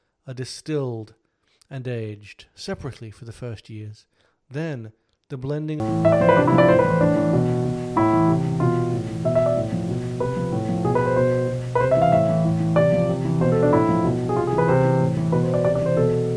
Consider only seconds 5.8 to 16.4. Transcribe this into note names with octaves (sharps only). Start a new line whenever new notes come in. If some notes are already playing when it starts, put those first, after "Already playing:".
Already playing: A2
E3
A2 E5
D5
F3 C5
B4
C3 D4
E4
F3
D5
A2 C5
B4
E3 C5
A2 D4
E3
B2
B2
A2 E4
E3
C3
E3
B2 F4
A2
E3
B2 E5
E5
D5
A2
F3
B2
C3 B4
F3
A2
F3
B2 G#4
B4
C5
B2 C5
B2
B4
C3 C5
E5
E3
F5
A2 E5
E3
A2
E3
C3 D5
F3
C3
E3
B2 C5
A4
D4
A2 E4
F3
B2
G#4
C3 F4
G#4
E3
B4
C3 C5
E3
A2
E3
B2 B4
C5
D5
C3 D5
D5
E3 C5
B2 A4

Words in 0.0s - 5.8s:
are distilled and aged separately for the first years. Then, the blending